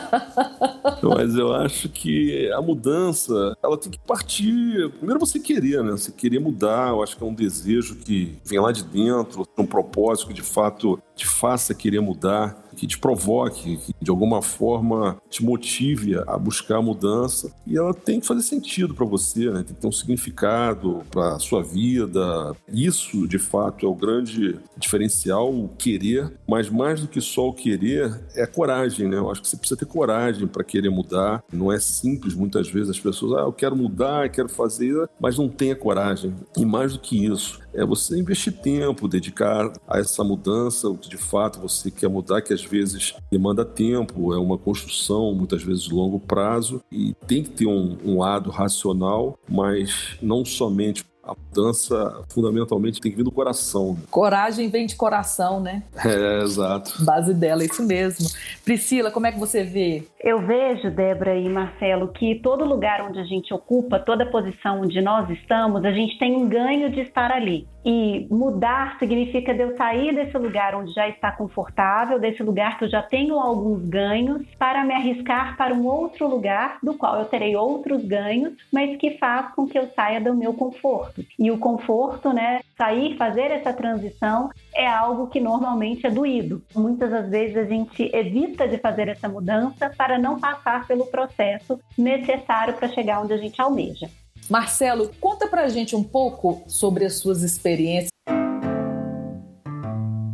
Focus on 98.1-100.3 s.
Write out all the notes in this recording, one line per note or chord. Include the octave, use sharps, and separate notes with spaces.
G#3 C4 D#4 A#4 E5
F#2 D3 A3 C4
D3
A2